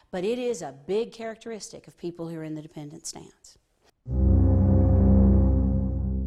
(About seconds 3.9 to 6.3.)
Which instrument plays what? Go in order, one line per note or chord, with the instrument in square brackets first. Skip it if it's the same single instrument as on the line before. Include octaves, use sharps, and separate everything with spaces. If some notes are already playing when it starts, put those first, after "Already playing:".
[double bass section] C2 F#2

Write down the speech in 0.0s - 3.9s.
But it is a big characteristic of people who are in the dependent stance.